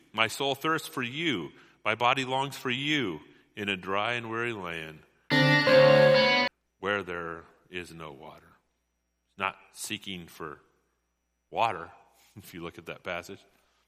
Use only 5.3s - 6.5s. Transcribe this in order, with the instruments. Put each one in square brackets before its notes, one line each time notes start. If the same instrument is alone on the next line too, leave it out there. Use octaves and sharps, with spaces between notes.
[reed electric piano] D3 C4 [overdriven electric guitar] D4 [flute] A#6
[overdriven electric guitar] D2 [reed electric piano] C5 [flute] C#5
[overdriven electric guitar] B3